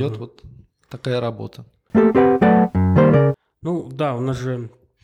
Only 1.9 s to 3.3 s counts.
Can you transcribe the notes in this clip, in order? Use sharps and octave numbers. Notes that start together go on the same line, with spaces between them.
A3 A#3 G4 A4
C4 G4 B4 F#5
F#3 A3 B3 A4 D5 F#5
F#2
D#3 G3 A#3 C5
C#3 A#4 D5